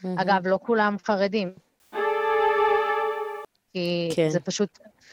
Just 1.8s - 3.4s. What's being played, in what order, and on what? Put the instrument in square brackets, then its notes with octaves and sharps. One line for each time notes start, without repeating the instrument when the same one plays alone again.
[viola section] G#4 A4 D5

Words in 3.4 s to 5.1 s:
כי כן. זה פשוט,